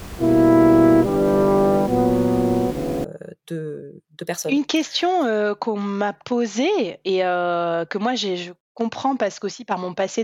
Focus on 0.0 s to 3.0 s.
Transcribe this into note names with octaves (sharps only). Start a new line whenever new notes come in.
B2 G3 A#3 E4
G1 G2 E3 G3
A#2 F#3 B3
D2 C#3 E3 B3